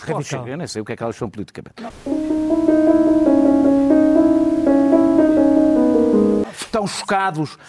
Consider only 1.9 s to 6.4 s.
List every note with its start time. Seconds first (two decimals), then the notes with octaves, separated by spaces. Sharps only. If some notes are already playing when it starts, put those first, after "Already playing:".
2.06 C#4
2.11 D#4
2.30 D#4
2.50 E4
2.68 D#4
2.87 E4
3.07 D#4
3.26 C#4
3.45 C#4
3.64 C#4
3.90 D#4
4.16 E4
4.67 C#4
4.92 E4
5.18 D#4
5.28 D#4
5.37 C#4
5.56 D#4
5.76 B3
5.94 A#3
6.13 G#3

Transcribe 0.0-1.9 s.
radical. Eu nem sei o que é que elas são politicamente.